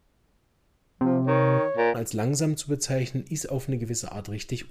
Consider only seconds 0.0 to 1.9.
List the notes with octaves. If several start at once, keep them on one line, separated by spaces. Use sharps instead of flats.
C3 F3
D#3 C#5
A#2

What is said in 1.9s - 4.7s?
als langsam zu bezeichnen, ist auf eine gewisse Art richtig